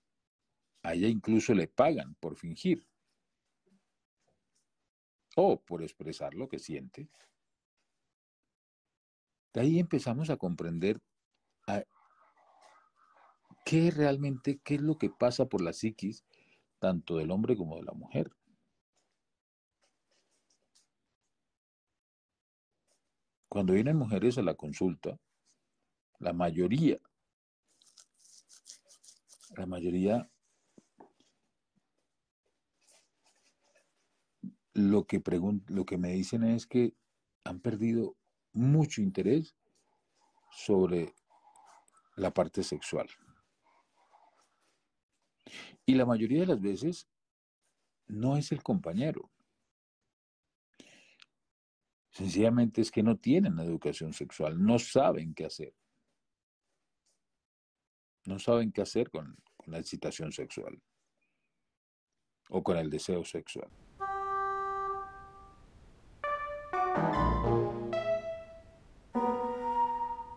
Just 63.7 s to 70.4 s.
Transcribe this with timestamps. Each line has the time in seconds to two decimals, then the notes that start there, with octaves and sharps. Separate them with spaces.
64.00 G4
66.24 D5
66.73 F#4 D6
66.95 E3 G#3 B3 D4 D#4
67.13 A#1 D3 B5 C6 A6
67.44 A#2 G#3
67.93 E5
69.15 B3 A#5